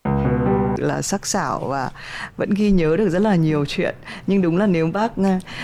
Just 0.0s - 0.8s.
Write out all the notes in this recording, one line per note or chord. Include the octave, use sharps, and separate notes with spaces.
C#2
B2
G3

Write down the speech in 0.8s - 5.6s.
sự là sắc sảo và vẫn ghi nhớ được rất là nhiều chuyện nhưng đúng là nếu bác ờ,